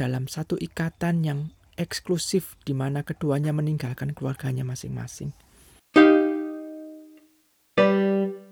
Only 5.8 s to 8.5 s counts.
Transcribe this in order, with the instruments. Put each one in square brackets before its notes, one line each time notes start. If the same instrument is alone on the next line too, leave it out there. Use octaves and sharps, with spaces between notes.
[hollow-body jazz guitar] D#4 G4 F5
G3 B4 D5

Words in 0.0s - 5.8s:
dalam satu ikatan yang eksklusif di mana keduanya meninggalkan keluarganya masing-masing